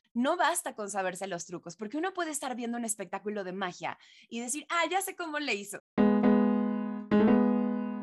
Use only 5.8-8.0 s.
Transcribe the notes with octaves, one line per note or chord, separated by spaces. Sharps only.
G#3 B3
G#3 B3
G#3
A3
G#3 B3